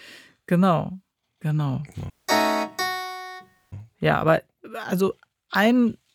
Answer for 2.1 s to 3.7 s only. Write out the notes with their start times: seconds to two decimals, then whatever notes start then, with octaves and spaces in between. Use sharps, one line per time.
2.29 A3 C#4 D#4 F#4
2.79 F#4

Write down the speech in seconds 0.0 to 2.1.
Genau, genau.